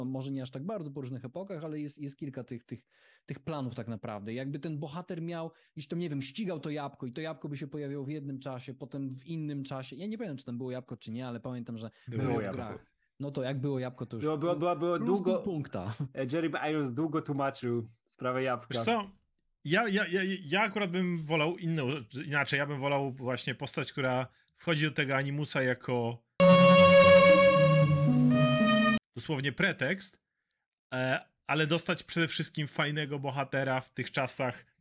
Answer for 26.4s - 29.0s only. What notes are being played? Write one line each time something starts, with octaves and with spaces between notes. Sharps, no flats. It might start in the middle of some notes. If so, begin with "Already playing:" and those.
Already playing: F3 F#3 C#5
C#3
F#2
F#2
D#4
D#3
D3
B3
C#3 D#5
A3